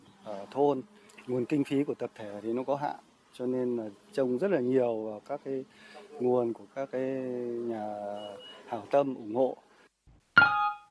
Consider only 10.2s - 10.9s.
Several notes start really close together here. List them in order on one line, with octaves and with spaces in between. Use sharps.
F6 G#5 D#6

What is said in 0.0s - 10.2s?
ở thôn nguồn kinh phí của tập thể thì nó có hạn cho nên là trông rất là nhiều vào các cái nguồn của các cái nhà hảo tâm ủng hộ.